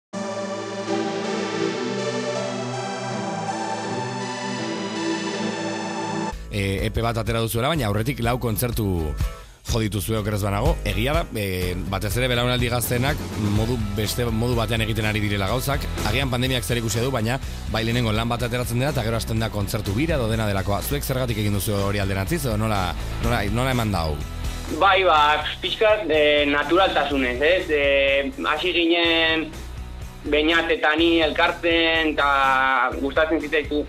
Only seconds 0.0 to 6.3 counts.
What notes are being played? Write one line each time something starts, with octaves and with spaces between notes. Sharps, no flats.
A2 G3 D5
A2 E3 G3 G4
A4
B2 G3
D5
B2 G3 E5
G5
A2 E3 G3
A5
B2 G3
B5
A2 E3 G3
A5
A2 E3 G3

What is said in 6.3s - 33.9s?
e, epe bat atera duzuela, baina aurretik lau kontzertu joditu zue okerez banago. Egia da, e, batez ere belaunaldi gaztenak modu beste modu batean egiten ari direla gauzak. Agian pandemiak zer ikusi du, baina bai lehenengo lan bat ateratzen dena eta gero hasten da kontzertu bira edo dena delakoa. Zuek zergatik egin duzu hori alderantziz edo nola, nola, nola eman da hau? Bai, ba, pixkat e, naturaltasunez, ez? E, hasi ginen bainat eta ni elkartzen eta gustatzen zitzaizu